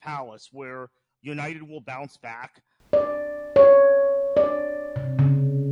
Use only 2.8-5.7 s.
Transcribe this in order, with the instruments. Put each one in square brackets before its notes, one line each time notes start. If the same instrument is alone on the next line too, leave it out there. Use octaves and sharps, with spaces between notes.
[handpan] D5
C#5
D5
C3
C#3